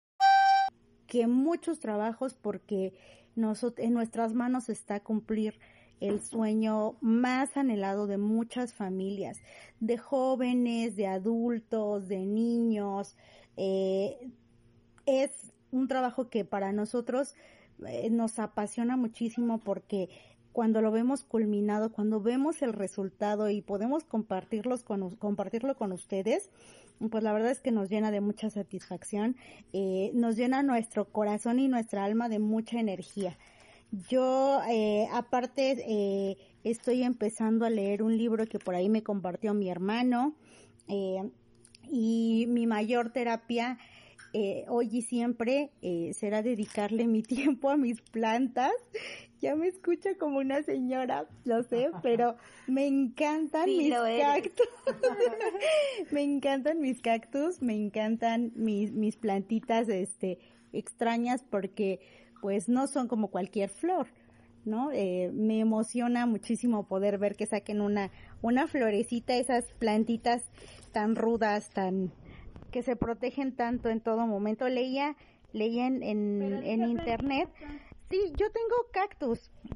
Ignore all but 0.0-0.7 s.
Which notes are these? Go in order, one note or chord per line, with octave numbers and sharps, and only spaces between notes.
G5